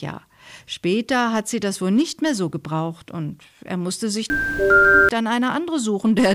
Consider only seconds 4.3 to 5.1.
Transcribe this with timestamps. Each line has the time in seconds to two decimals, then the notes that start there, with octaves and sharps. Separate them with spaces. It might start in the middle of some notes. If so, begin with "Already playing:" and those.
Already playing: D4 G6
4.59 G4 D5
4.70 F6
4.85 G6
4.93 D4 F6